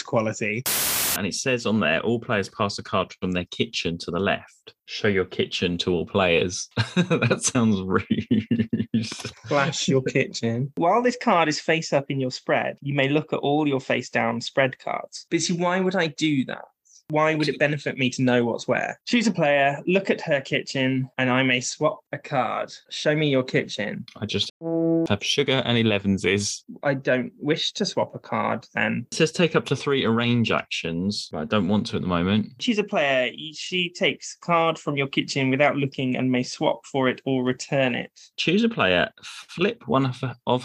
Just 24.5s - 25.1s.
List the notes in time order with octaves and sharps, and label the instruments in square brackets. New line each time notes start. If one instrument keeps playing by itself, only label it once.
[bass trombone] E3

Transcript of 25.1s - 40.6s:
have sugar and 11s. I don't wish to swap a card then. It says take up to three arrange actions, but I don't want to at the moment. Choose a player. She takes a card from your kitchen without looking and may swap for it or return it. Choose a player, flip one of her, of